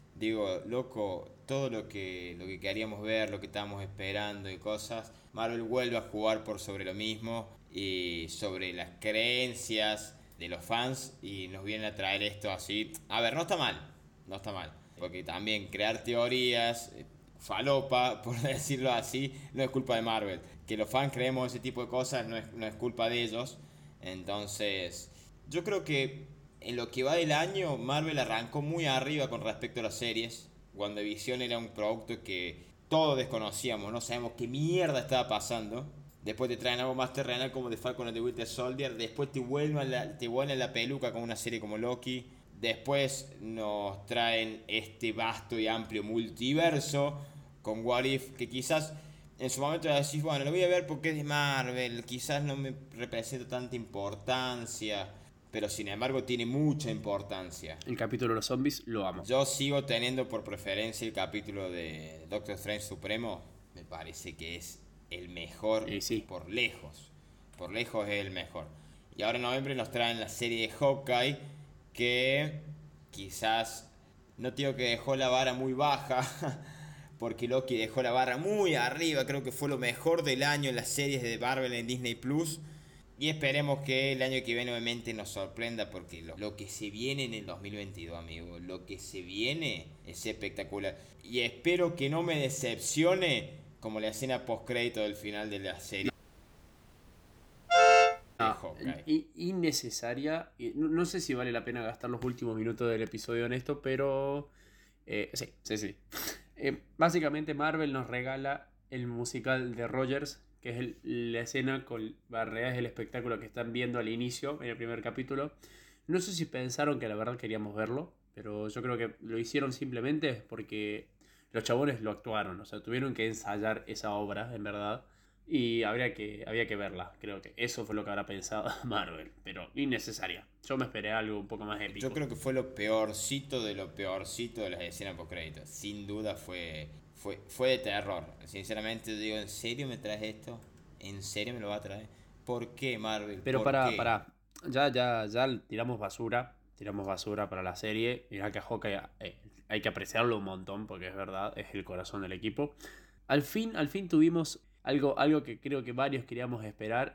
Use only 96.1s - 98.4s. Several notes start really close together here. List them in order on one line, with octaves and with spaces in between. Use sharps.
F5 C5 A4